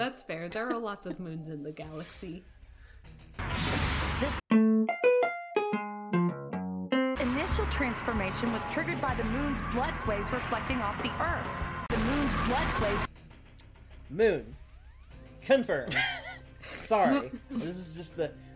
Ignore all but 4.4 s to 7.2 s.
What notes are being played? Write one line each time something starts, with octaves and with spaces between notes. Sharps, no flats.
A3
F5
B4
F5
G#4
G#3
F3
C#2
F#2
C4